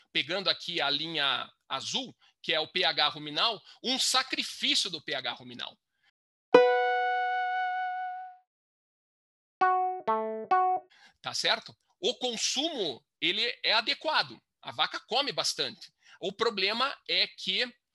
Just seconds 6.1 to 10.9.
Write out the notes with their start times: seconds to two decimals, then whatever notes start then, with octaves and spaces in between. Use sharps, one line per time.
6.54 B4 F#5
9.61 F#4
10.08 A3
10.51 F#4